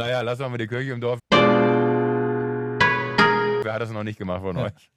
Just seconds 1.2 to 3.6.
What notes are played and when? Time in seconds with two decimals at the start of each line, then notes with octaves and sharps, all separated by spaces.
1.32 B2 G#3 B3 D4 F4 C5 D5
2.80 B4 C#5
3.18 G#4 A#4